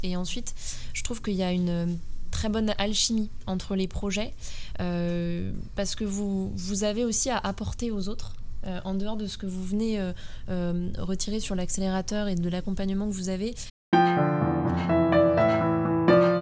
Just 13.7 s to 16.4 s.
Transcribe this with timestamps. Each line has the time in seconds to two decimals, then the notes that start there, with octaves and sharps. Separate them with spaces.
13.93 F3 G5
14.17 D3
14.41 E2
14.65 F2
14.89 E3 E5
15.12 E3 D5
15.37 A2 E5
15.61 E3
15.85 E3
16.08 F3 D5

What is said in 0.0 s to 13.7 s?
Et ensuite, je trouve qu'il y a une très bonne alchimie entre les projets euh, parce que vous, vous avez aussi à apporter aux autres. Euh, en dehors de ce que vous venez euh, retirer sur l'accélérateur et de l'accompagnement que vous avez,